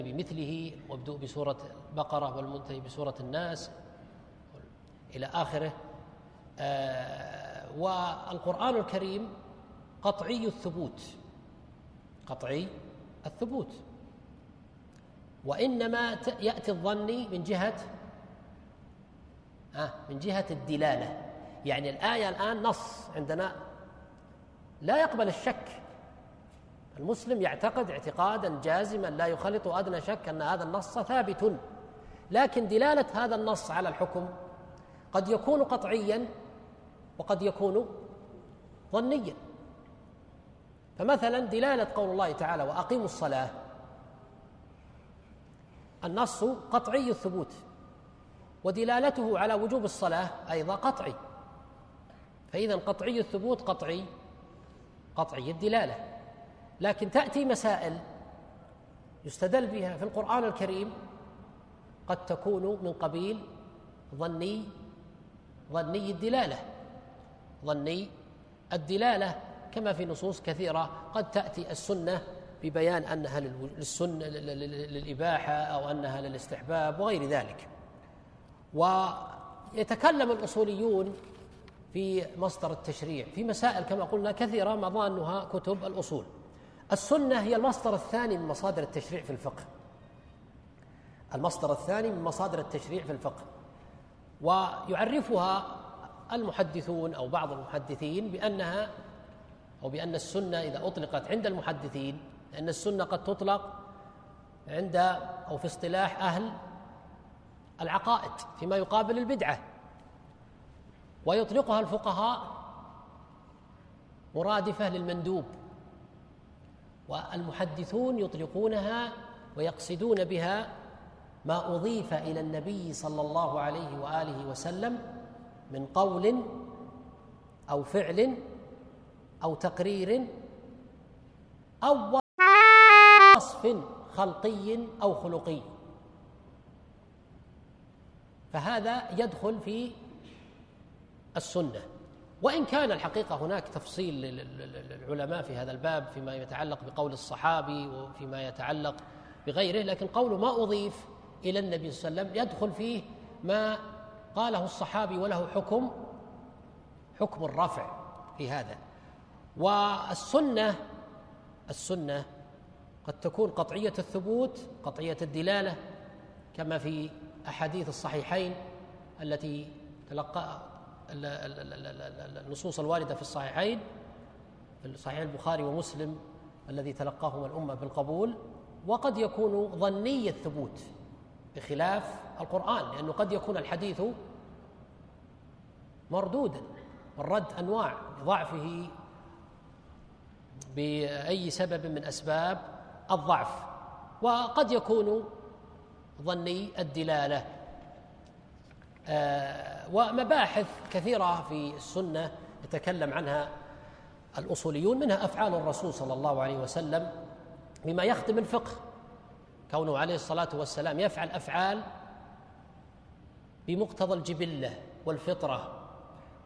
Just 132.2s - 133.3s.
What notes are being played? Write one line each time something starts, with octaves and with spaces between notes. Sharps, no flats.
F#4
G4
G#4
A4
G#4
G4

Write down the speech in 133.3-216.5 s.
وصف خلقي أو خلقي. فهذا يدخل في السنة. وإن كان الحقيقة هناك تفصيل للعلماء في هذا الباب فيما يتعلق بقول الصحابي وفيما يتعلق بغيره لكن قول ما أضيف إلى النبي صلى الله عليه وسلم يدخل فيه ما قاله الصحابي وله حكم حكم الرفع في هذا. والسنة السنة قد تكون قطعية الثبوت قطعية الدلالة كما في أحاديث الصحيحين التي تلقى النصوص الواردة في الصحيحين في صحيح البخاري ومسلم الذي تلقاهما الأمة بالقبول. وقد يكون ظني الثبوت بخلاف القرآن لأنه قد يكون الحديث مردودا والرد أنواع لضعفه بأي سبب من أسباب الضعف. وقد يكون ظني الدلالة. آه، ومباحث كثيرة في السنة يتكلم عنها الأصوليون منها أفعال الرسول صلى الله عليه وسلم بما يخدم الفقه. كونه عليه الصلاة والسلام يفعل أفعال بمقتضى الجبلة والفطرة.